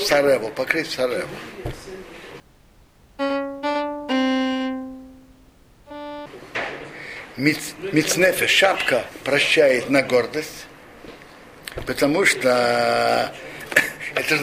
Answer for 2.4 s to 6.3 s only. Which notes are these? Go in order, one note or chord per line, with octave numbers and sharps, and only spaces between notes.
C#4
D4
C4
D4